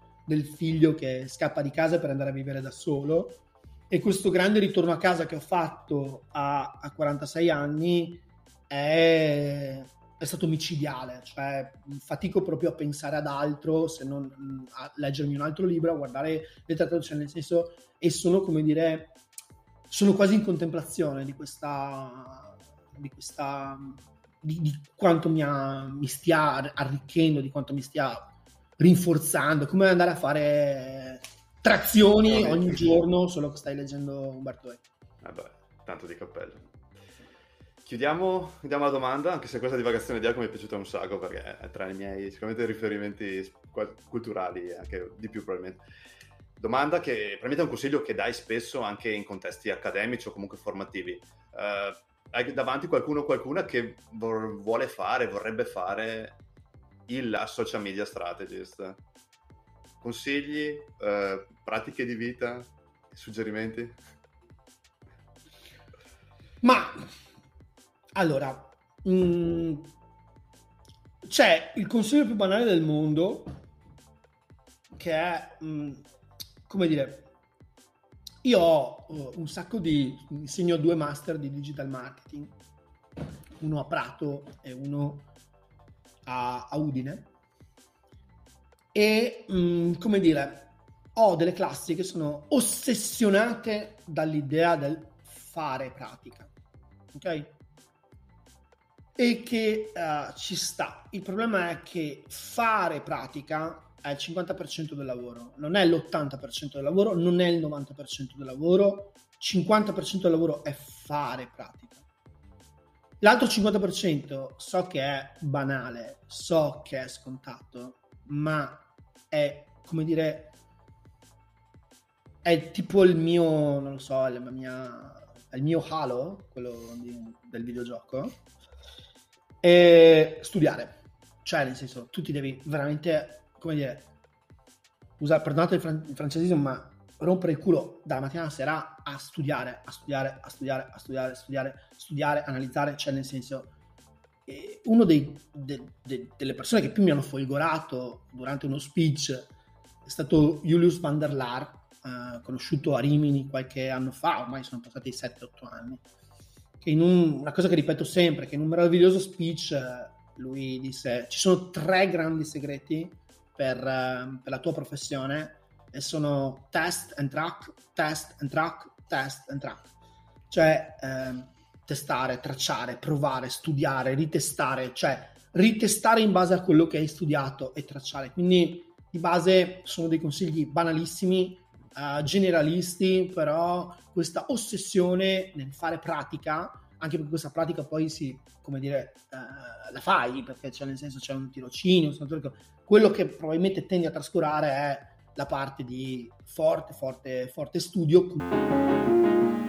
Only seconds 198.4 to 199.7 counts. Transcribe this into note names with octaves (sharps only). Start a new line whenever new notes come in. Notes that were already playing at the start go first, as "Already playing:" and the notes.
Already playing: F2
C#3 G#3 D#4 F#4
F2 C#4
C#3 G#3 D#4 F#4
A#2 F4
G#3 D#4
A#2